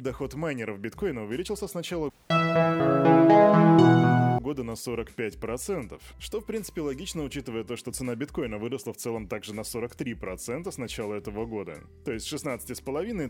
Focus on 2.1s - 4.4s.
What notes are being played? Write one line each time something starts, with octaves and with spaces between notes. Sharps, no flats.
E3 E5
E3
C#3
E3
G#3
E3
B2 F#5
B2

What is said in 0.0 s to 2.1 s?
доход майнеров биткоина увеличился с начала